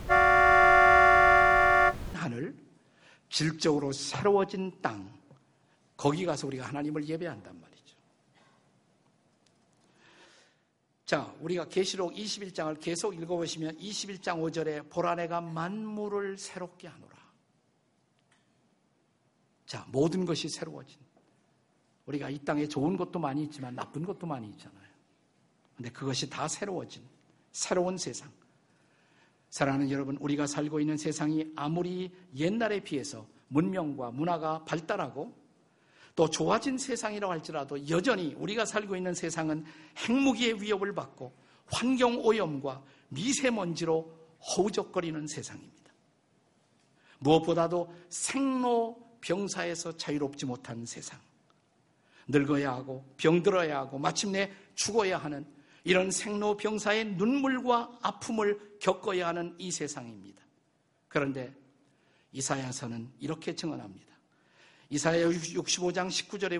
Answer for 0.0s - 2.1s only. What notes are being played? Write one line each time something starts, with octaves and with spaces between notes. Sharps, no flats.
F#4 D5 F5